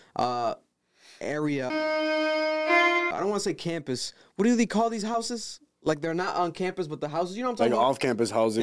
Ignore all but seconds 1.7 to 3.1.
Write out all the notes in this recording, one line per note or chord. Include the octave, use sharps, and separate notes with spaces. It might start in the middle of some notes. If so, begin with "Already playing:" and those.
Already playing: D#4
F4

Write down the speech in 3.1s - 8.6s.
I don't want to say campus. What do they call these houses? Like they're not on campus, but the houses. You know what I'm Like talking about? off-campus housing.